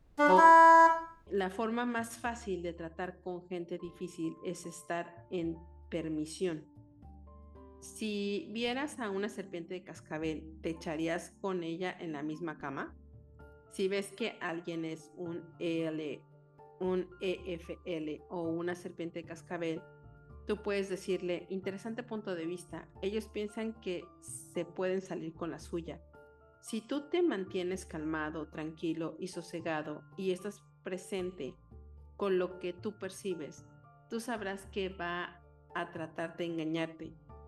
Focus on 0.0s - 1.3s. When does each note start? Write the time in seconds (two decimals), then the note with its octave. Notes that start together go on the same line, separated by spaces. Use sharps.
0.19 D4
0.28 F#3
0.37 E4